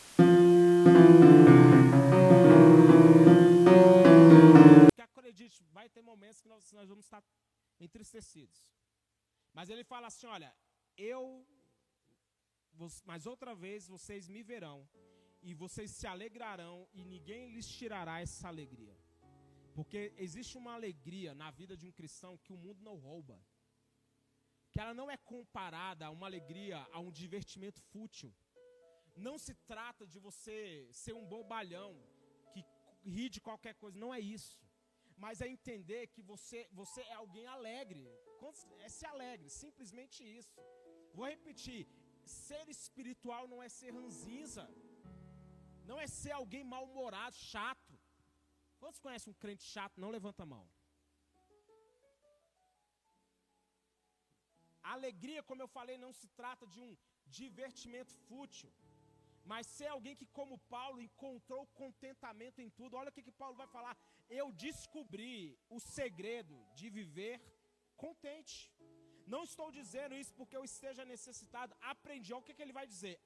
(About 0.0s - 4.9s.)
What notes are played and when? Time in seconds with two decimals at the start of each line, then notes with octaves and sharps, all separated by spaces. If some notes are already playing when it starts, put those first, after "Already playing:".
0.19 F3
0.86 F3
0.95 E3
1.22 D3
1.47 C3
1.72 C3
1.92 C#3
2.12 F#3
2.30 F3
2.44 D#3
2.50 E3
2.89 E3
3.27 F3
3.66 F#3
4.05 E3
4.30 D#3
4.55 D3